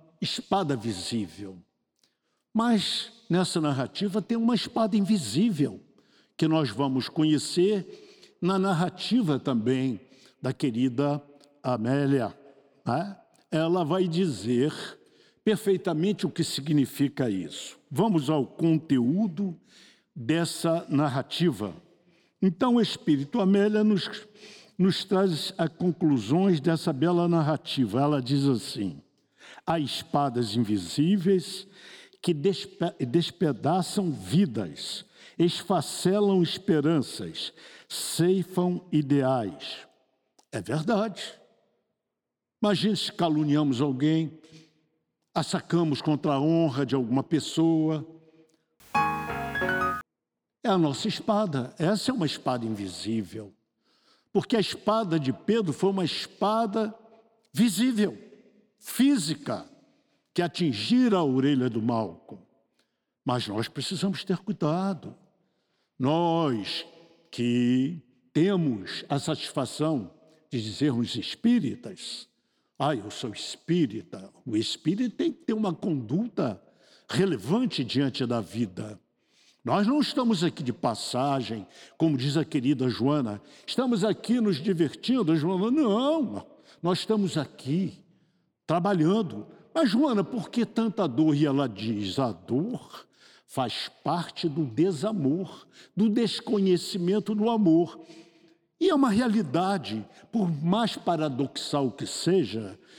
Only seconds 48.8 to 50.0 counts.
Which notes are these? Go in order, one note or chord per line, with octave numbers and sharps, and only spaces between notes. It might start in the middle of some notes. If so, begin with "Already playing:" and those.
D#2 D#3 G#3 G#5 C#6
C#2 C#3 A#3
G#6
D#2 C#3 F#3 C#4
F#6
D#6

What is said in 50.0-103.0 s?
É a nossa espada. Essa é uma espada invisível. Porque a espada de Pedro foi uma espada visível, física, que atingira a orelha do Malco. Mas nós precisamos ter cuidado. Nós que temos a satisfação de dizermos espíritas, ah, eu sou espírita. O espírita tem que ter uma conduta relevante diante da vida. Nós não estamos aqui de passagem, como diz a querida Joana, estamos aqui nos divertindo. Joana, não, nós estamos aqui trabalhando. Mas, Joana, por que tanta dor? E ela diz: a dor faz parte do desamor, do desconhecimento do amor. E é uma realidade, por mais paradoxal que seja,